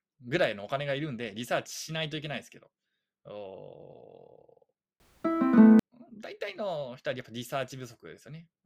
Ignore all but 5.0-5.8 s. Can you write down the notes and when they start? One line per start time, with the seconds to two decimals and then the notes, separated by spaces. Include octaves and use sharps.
5.24 E4
5.41 C4
5.53 A3 B3